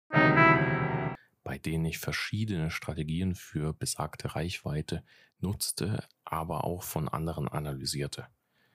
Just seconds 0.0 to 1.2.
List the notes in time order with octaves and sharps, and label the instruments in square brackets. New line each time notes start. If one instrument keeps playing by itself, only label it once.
[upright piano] E1 D2 C3 D#3 F#3 [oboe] D#4
[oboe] E4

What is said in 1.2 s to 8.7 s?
bei denen ich verschiedene Strategien für besagte Reichweite nutzte, aber auch von anderen analysierte.